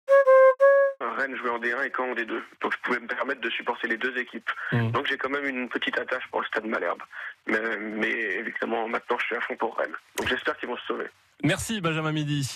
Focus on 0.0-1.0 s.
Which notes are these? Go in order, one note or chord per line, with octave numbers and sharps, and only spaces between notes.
C#5
C5
C#5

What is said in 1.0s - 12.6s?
Rennes jouait en D1 et Caen en D2, donc je pouvais me permettre de supporter les deux équipes. Mhm. Donc j'ai quand même une petite attache pour le Stade Malherbe. Mais, mais évidemment, maintenant, je suis à fond pour Rennes. Donc j'espère qu'ils vont se sauver. Merci Benjamin Midi.